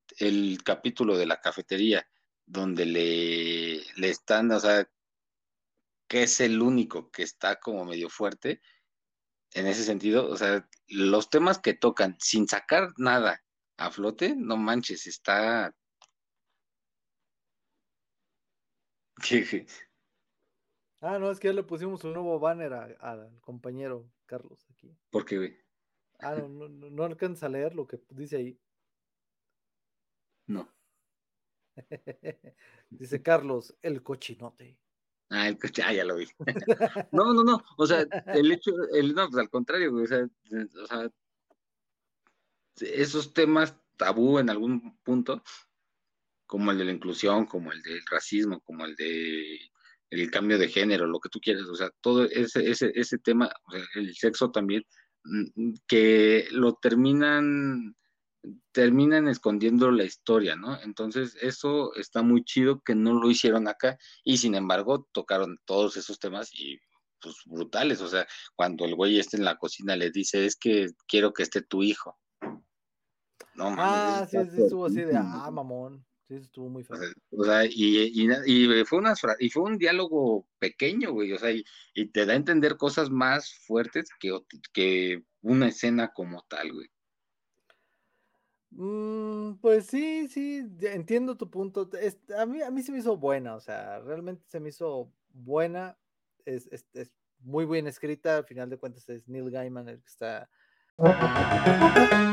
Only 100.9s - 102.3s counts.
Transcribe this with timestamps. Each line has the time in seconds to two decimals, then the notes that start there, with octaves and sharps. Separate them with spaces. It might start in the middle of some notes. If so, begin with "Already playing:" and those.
101.01 E3
101.05 C#2 F#3
101.20 B2 E3
101.36 C#2 F#2
101.50 C#2 G#2
101.66 C#3 F#3
101.81 C#2 E4
101.96 B3 G#4
102.11 G#3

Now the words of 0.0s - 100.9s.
el capítulo de la cafetería, donde le, le están, o sea, que es el único que está como medio fuerte, en ese sentido, o sea, los temas que tocan sin sacar nada a flote, no manches, está... ah, no, es que ya le pusimos un nuevo banner al compañero Carlos aquí. ¿Por qué, güey? Ah, no, no, no alcanza a leer lo que dice ahí. No. dice Carlos, el cochinote. Ah, el ah, ya lo vi. no, no, no, o sea, el hecho, el, no, pues al contrario, o sea, o sea, esos temas tabú en algún punto, como el de la inclusión, como el del racismo, como el de el cambio de género, lo que tú quieras, o sea, todo ese, ese, ese tema, o sea, el sexo también, mm, que lo terminan terminan escondiendo la historia, ¿no? Entonces, eso está muy chido que no lo hicieron acá y sin embargo tocaron todos esos temas y pues brutales, o sea, cuando el güey esté en la cocina le dice, es que quiero que esté tu hijo. no mames. Ah, sí, sí, estuvo así de, ah, mamón. Sí, estuvo muy feo. O sea, y, y, fue una, y fue un diálogo pequeño, güey, o sea, y, te da a entender cosas más fuertes que, que una escena como tal, güey. Mm, pues sí, sí, entiendo tu punto. a, mí, a mí se me hizo buena, o sea, realmente se me hizo buena. Es, es, muy bien escrita, al final de cuentas es Neil Gaiman el que está